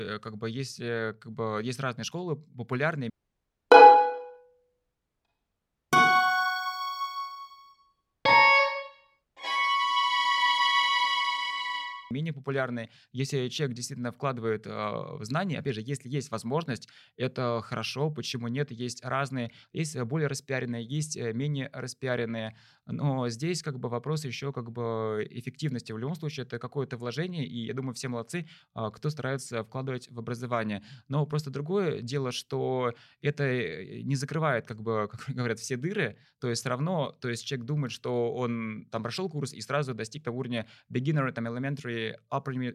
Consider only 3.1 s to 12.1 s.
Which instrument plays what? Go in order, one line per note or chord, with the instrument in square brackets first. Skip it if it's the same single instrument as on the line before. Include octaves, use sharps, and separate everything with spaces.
[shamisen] B4 G#5
[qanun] F#5 [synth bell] C#6
[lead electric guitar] C#5 [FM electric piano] A5 A#5
[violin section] B5 C#6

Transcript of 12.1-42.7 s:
менее популярные. Если человек действительно вкладывает в знания, опять же, если есть возможность, это хорошо. Почему нет? Есть разные, есть более распиаренные, есть менее распиаренные. Но здесь как бы вопрос еще как бы эффективности. В любом случае это какое-то вложение, и я думаю, все молодцы, кто старается вкладывать в образование. Но просто другое дело, что это не закрывает, как бы, как говорят, все дыры. То есть все равно то есть человек думает, что он там прошел курс и сразу достиг того уровня beginner, там, elementary, upper,